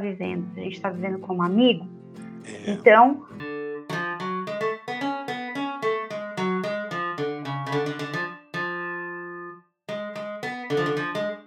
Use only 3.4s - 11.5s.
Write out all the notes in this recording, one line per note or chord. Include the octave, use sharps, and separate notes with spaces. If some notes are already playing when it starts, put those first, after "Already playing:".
Already playing: D3
F#3
F3
F#3
G#3
A3
B3
C#4
B3
C#4
A3
G#3
F#3
G#3
F3
D3
C#3
C#3
D3
D3
D3
F3
F3
G#3
G#3
B3
D3
F3
D3
F3
G#3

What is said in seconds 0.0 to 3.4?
vivendo? A gente está vivendo como amigo? É. Então